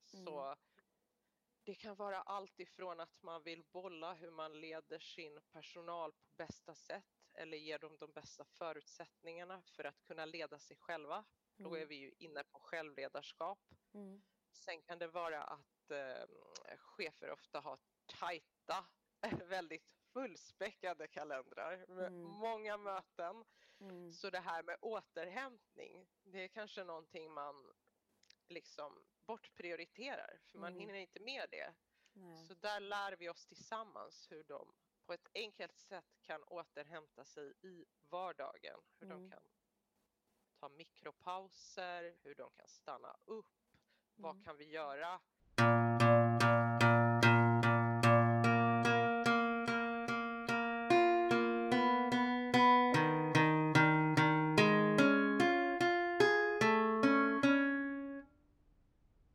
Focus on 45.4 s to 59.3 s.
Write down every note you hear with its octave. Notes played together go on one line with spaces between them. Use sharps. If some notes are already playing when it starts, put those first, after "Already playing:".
A#2
A#2
A#2
A#2
A#2
A#2
A#2
A#3
A#3
A#3
A#3
A#3
A#3
F4
A#3
B3
B3
B3
D#3
D#3
D#3
D#3
G#3
C#4
F4
F4
G#4
A3
C#4
C#4